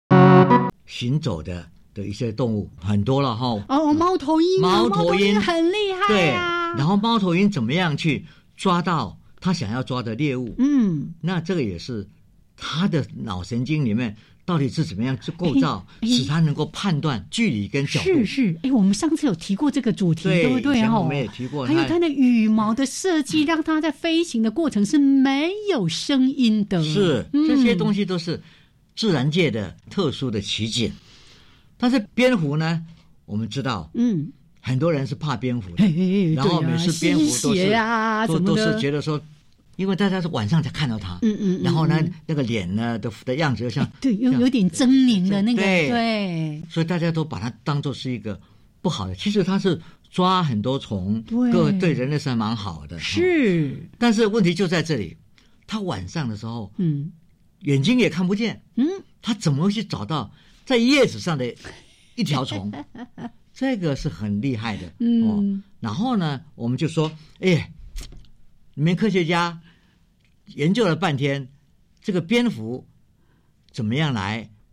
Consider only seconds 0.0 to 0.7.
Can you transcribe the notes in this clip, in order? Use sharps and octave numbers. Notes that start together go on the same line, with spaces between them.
C#3 F#3
B3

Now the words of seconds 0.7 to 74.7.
行走的的一些动物很多了哈。哦，猫头鹰啊，猫头头鹰很厉害对，啊。然后猫头鹰怎么样去抓到它想要抓的猎物？嗯，那这个也是它的脑神经里面到底是怎么样去构造，使它能够判断距离跟角度。是是，哎，我们上次有提过这个主题，对不对？哦，以前我们也提过还有它的羽毛的设计，让它在飞行的过程是没有声音的。是嗯。这些东西都是自然界的特殊的奇景。但是蝙蝠呢，我们知道嗯，很多人是怕蝙蝠的，然后每次蝙蝠都是啊都都是觉得说，因为大家是晚上才看到它，嗯嗯嗯然后呢嗯，那个脸呢的的样子又像对，有有点狰狞的那个，对对，所以大家都把它当做是一个不好的。其实它是抓很多虫，对各对人类是还蛮好的。哦，是，但是问题就在这里，它晚上的时候嗯眼睛也看不见，嗯，它怎么会去找到在叶子上的一条虫？这个是很厉害的，嗯哦。然后呢，我们就说，哎，你们科学家研究了半天，这个蝙蝠怎么样来